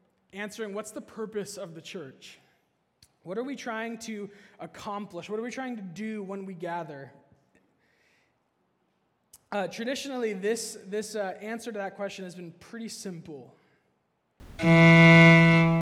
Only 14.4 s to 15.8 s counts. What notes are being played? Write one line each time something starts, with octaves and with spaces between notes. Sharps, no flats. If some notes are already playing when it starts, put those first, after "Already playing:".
E3